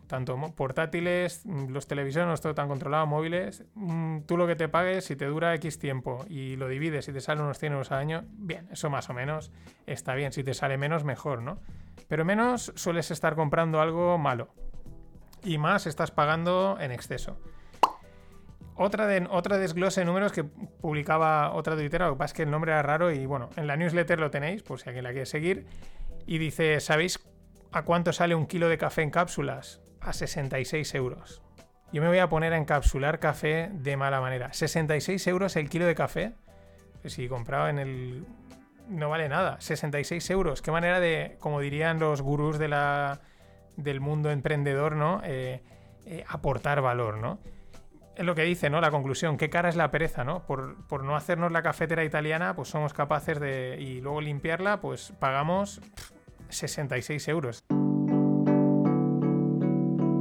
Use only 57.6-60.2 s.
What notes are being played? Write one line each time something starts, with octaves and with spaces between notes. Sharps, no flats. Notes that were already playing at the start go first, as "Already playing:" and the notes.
D3 G3 B3 D4
D3 G3 B3 D4
D3 G3 B3 D4
D3 F#3 B3 E4
D3 F#3 B3 E4
D3 F#3 B3 E4
D3 F#3 B3 E4